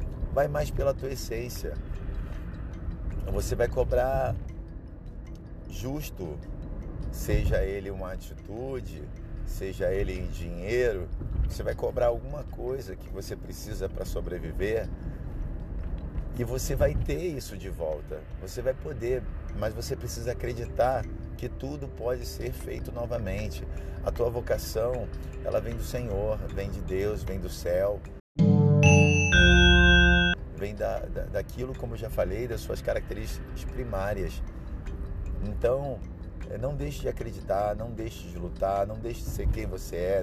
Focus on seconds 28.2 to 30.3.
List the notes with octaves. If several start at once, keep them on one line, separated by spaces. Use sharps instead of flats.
G#2 D3 E3 G3
F#2 F3 G3 G#5 E7 F7
F1 C2 F3 F#6 G6